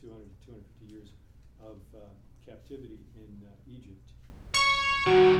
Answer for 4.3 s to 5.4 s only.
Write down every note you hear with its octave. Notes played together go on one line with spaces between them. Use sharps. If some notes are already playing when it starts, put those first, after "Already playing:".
C#5 C#6
G2 D#3 F#4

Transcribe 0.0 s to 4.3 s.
200 to 250 years of uh, captivity in uh, Egypt,